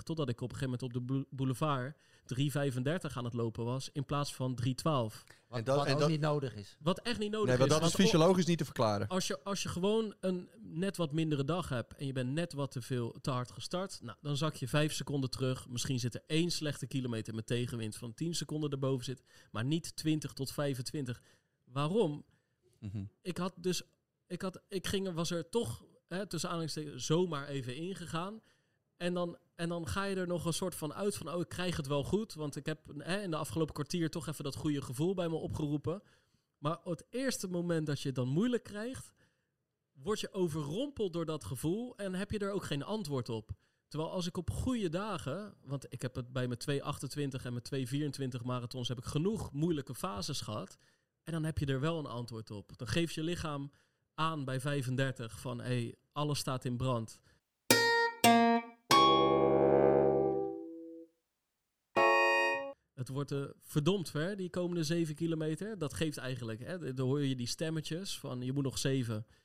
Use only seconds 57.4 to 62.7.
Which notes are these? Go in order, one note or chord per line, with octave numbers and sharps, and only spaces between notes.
A#4
A#3
C#2 E3 G4 C#6
C#4 F4 A4 E5 A#5 D#7